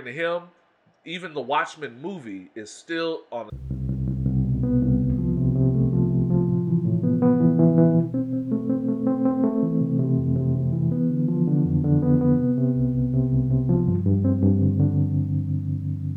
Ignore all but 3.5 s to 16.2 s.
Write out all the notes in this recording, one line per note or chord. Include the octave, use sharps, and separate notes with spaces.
C2
C2
C2
C2
C2
B2
B3
C2
D2
F3
C3
C3
A3
F3
C3
F3
A2
E3
A2
B3
B3
E3
E3
E3
B2
C4
C4
A3
C4
A3
C4
C4
A3
E3
C3
C3
F2
C3
C3
E3
B3
D3
F3
D3
F2
D3
B3
B3
C3
C3
C2
C2
C3
C2
C3
F3
G2
G2
C4
G2
D3
D3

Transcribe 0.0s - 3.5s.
to him, even the Watchmen movie is still on